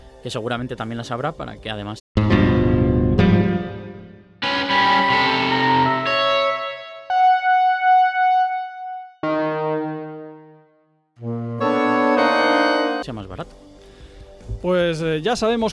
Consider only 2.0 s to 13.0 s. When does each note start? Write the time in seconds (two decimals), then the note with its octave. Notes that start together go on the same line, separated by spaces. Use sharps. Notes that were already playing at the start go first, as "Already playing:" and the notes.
2.17 G#2
2.30 D1 G2 B2 F3
3.18 G#2 F3 G3
4.43 C#4 B4
4.70 G3 C#4 B5
5.10 C3 A4
5.51 A#5
5.86 E5
6.07 C#5
7.10 F#5
9.23 D#3
11.19 A#2
11.60 B3 D4 A4 C#5
12.17 A#3 D4 D#4 C5 F#5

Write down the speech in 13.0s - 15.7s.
sea más barato. Pues eh, ya sabemos